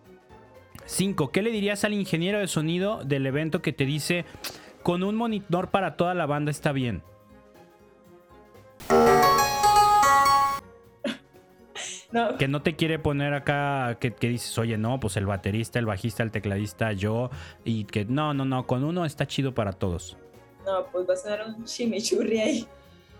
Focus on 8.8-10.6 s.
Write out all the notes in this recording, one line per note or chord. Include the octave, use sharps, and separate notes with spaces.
D#2
D3
C#5
G#5
G#4
G#4
C#4
C#6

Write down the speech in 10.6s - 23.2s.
Que no te quiere poner acá que, dices, oye, no, pues el baterista, el bajista, el tecladista, yo. Y que no, no, no, con uno está chido para todos. No, pues va a ser un chimichurri ahí.